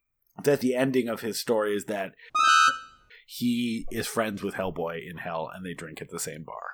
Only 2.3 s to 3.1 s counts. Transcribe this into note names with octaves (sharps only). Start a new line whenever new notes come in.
D#6 E6 F#6 G6